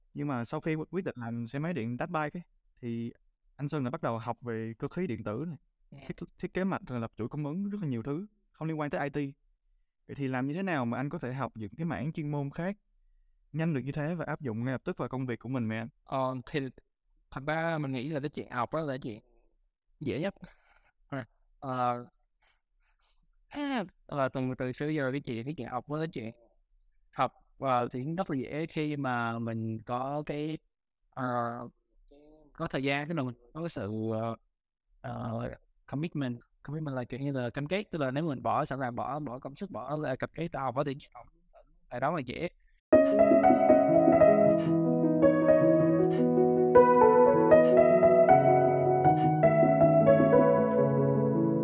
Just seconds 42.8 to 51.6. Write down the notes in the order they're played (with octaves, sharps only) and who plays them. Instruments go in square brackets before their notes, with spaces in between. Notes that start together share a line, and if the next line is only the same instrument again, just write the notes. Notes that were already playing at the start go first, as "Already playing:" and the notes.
[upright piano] C#4 [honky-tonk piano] D#5
[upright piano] G#3
[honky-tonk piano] E5
[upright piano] C#4
[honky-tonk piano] F#5
[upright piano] C#4
[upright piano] C#4 [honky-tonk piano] D#5
[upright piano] E3
[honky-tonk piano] E5
[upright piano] C#4 [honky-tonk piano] E5
[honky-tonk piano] D#5
[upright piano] G#3
E3
E3
B3
D#4
[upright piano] D#4 [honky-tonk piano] C#5
[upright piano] D#4
[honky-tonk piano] D#5
[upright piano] E3
E3
F#4
B3
F#4
F#4
[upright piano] B3 [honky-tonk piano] B4
[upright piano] B3
[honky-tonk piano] A4
[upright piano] B3
[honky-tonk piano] C#5
[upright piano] E3
[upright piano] B3 [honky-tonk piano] D#5
[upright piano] F#4
[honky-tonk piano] E5
[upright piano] F#3
[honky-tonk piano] E5
[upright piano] F#4
[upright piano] C#3 [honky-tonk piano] F#5
[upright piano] F#4
C#3
F#4
[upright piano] D#3 [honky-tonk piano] F#5
[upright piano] D#3
[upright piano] A3 [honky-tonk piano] E5
[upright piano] C#4
[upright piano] D#3 [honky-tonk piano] E5
[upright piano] A3
[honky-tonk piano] C#5
[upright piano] C#4
[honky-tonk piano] B4
[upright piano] C#4
A3
C#3
C#3
A3
E3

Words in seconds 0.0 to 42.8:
nhưng mà sau khi quyết định làm xe máy điện đắt bike ấy, thì anh Sơn đã bắt đầu học về cơ khí điện tử này thiết, thiết kế mạch rồi lập chuỗi cung ứng rất là nhiều thứ không liên quan tới IT vậy thì làm như thế nào mà anh có thể học những cái mảng chuyên môn khác? Nhanh được như thế và áp dụng ngay lập tức vào công việc của mình mẹ anh. Ờ, thì thật ra mình nghĩ là cái chuyện học đó là chuyện dễ nhất. Ờ, là ờ, từ từ xưa giờ cái chuyện cái chuyện học với cái chuyện học và thì rất là dễ khi mà mình có cái uh, có thời gian cái là mình có cái sự uh, uh, commitment commitment là kiểu như là cam kết tức là nếu mình bỏ sẵn sàng bỏ bỏ công sức bỏ là cam kết tao bỏ tiền học tại đó là dễ.